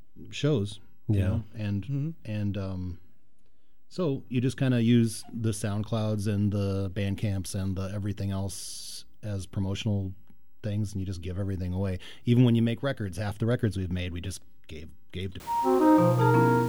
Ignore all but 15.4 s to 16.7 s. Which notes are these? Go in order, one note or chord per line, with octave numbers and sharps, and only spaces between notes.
A#5
C4 F#4
D#4 C5
B2 F3 A#5
B2 D#4 G#4 A#4 A5
F3 B3 C#4 E4